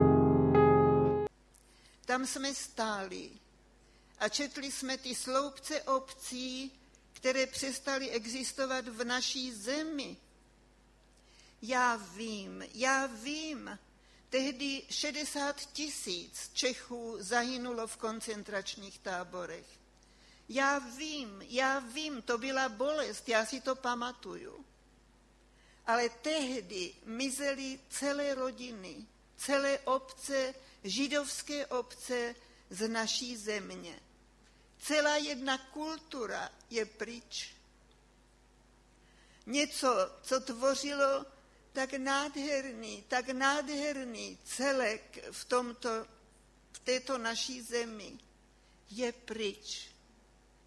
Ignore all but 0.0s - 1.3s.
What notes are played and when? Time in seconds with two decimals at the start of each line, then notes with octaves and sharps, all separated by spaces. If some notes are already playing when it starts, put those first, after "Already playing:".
Already playing: F1 F2 C3 D#3 G#4
0.55 G#4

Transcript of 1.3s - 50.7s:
Tam jsme stáli a četli jsme ty sloupce obcí, které přestaly existovat v naší zemi. Já vím, já vím, tehdy 60 tisíc Čechů zahynulo v koncentračních táborech. Já vím, já vím, to byla bolest, já si to pamatuju. Ale tehdy mizely celé rodiny, celé obce, židovské obce z naší země. Celá jedna kultura je pryč. Něco, co tvořilo tak nádherný, tak nádherný celek v, tomto, v této naší zemi, je pryč.